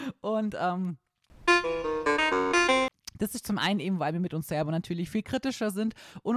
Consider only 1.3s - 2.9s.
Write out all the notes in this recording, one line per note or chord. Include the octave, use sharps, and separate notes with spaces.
F4
E3
D#3
D3
D#4
F#2
F4
C4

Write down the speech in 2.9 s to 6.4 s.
das ist zum einen eben, weil wir mit uns selber natürlich viel kritischer sind und